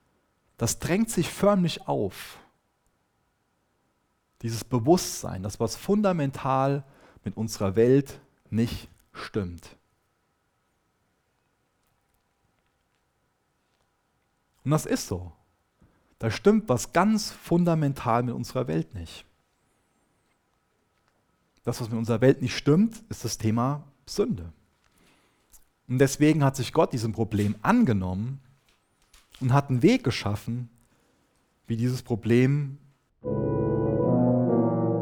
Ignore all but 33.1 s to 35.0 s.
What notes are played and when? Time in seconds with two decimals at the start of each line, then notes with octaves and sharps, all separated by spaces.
33.25 G#1 C#2 A2 B4
34.02 B2 F3
34.47 A#2 E3 F#3 A#3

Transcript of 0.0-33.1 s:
Das drängt sich förmlich auf. Dieses Bewusstsein, dass was fundamental mit unserer Welt nicht stimmt. Und das ist so. Da stimmt was ganz fundamental mit unserer Welt nicht. Das, was mit unserer Welt nicht stimmt, ist das Thema Sünde. Und deswegen hat sich Gott diesem Problem angenommen und hat einen Weg geschaffen, wie dieses Problem